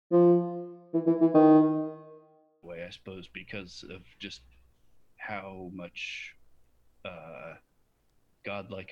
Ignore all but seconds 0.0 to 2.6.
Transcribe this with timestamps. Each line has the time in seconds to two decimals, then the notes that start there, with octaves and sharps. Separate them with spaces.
0.12 F3
0.94 E3
1.07 E3
1.21 E3
1.34 D#3